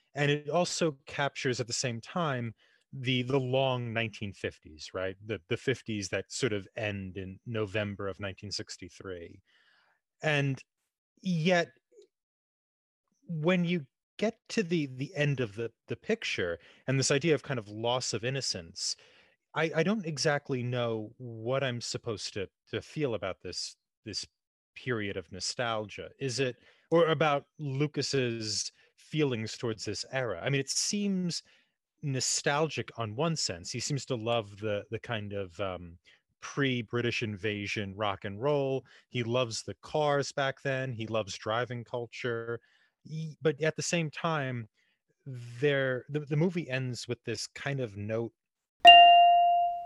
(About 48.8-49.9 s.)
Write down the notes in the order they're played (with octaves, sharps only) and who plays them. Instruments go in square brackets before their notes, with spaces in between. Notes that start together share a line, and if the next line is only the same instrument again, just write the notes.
[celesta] F5 F7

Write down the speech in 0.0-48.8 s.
and it also captures at the same time the the long 1950s right? The the 50s that sort of end in november of 1963 and yet when you get to the the end of the the picture and this idea of kind of loss of innocence i i don't exactly know what i'm supposed to to feel about this this period of nostalgia. Is it or about lucas's feelings towards this era? I mean it seems nostalgic on one sense. He seems to love the the kind of um, pre-British invasion rock and roll. He loves the cars back then. He loves driving culture, he, but at the same time, there the, the movie ends with this kind of note